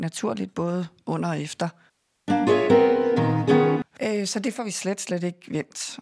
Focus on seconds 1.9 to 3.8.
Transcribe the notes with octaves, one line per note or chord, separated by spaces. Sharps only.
A#3 D4
F4 G#4 C#5 D#5 E5
B3 C4 A#4
A#2 D#3 D#4
D#3 E3 B3 C#4 F4 G#4